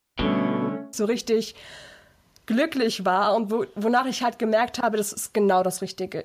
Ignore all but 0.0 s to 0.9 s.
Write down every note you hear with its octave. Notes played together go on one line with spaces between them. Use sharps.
B2 D3 G3 A3 C#4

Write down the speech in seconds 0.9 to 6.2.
so richtig glücklich war und wo, wonach ich halt gemerkt habe, das ist genau das Richtige.